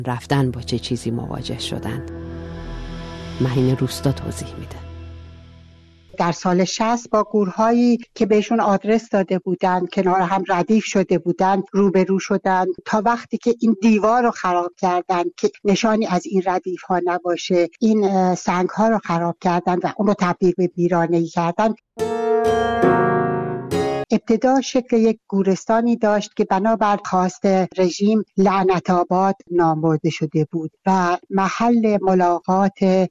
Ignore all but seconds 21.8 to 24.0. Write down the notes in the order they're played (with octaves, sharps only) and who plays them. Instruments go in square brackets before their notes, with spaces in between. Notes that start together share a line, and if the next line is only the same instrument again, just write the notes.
[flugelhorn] A#3 [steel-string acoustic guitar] A4
[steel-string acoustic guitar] D2 G#2 C5
[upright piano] G#1 F#3 F#4 [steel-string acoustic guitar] C3
[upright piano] C#2 [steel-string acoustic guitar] G#4 C#5 D#5